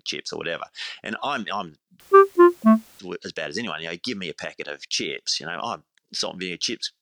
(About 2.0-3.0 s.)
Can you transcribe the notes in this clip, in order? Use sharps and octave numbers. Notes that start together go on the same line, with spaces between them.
G4
F4
A3